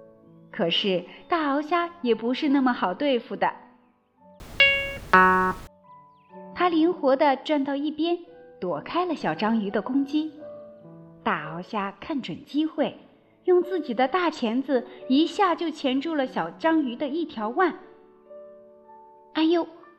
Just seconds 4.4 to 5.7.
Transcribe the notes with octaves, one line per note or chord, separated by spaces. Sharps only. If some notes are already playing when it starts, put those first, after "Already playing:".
C#5
F#3